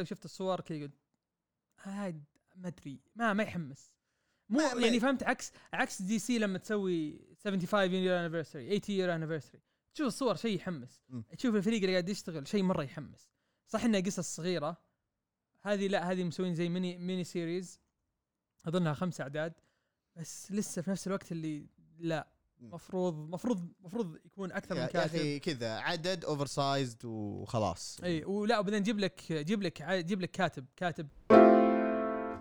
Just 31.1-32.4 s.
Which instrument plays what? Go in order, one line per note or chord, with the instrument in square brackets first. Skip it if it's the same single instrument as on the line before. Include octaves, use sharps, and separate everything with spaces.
[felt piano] A3 C4 E4 F4 G4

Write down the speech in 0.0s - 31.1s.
وشفت الصور كذا قلت هاي ما أدري. ما ما يحمس. مو ما- يعني فهمت؟ عكس عكس DC لما تسوي 75 year anniversary 80 year anniversary تشوف الصور شيء يحمس. مم. تشوف الفريق اللي قاعد يشتغل شيء مرة يحمس. صح إنها قصص صغيرة. هذه لا هذه مسوين زي mini mini series أظنها خمس أعداد. بس لسه في نفس الوقت اللي لا. مفروض مفروض مفروض يكون أكثر من يا يا كاتب أخي كذا عدد oversized وخلاص. إي ولا وبعدين جيب لك جيب لك جيب لك كاتب. كاتب